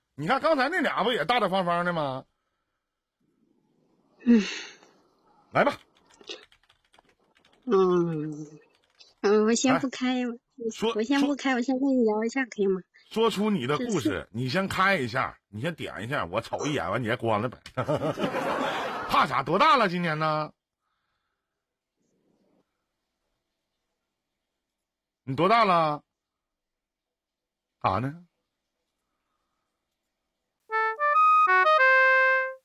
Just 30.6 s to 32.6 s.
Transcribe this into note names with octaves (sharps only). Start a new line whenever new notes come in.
A4
D5
D#6
F#4
D#5
C5